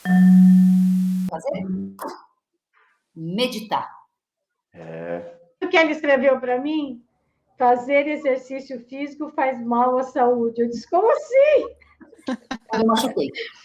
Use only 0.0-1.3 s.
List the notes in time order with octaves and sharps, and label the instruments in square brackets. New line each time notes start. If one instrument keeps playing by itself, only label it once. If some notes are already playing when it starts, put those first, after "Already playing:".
[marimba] F#3